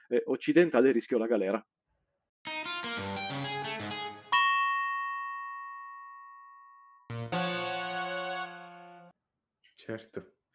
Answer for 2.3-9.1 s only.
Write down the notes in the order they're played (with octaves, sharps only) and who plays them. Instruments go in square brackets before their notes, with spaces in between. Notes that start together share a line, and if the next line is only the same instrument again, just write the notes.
[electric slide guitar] D#4
F4
A#3
G2
G5
C#3
G#4
A3
G#2
G#4
[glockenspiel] B5 C#6 A#6 E7 G7
[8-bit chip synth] A#2
[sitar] F3 [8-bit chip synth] C#5 F#5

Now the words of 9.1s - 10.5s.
Certo.